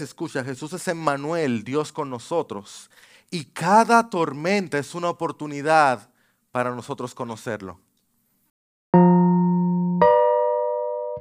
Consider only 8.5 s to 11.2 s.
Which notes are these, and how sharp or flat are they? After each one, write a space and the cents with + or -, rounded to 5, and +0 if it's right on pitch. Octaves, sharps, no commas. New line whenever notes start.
F3 +25 A#5 -15
B4 +0 D5 +30 A#5 +35